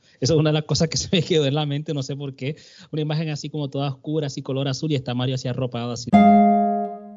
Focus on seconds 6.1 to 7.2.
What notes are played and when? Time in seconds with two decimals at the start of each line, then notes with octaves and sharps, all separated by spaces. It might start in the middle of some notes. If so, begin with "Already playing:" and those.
6.13 G#3 F5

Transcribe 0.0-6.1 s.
Esa es una de las cosas que se me quedó en la mente, no sé por qué. Una imagen así como toda oscura, así color azul y está Mario así arropado, así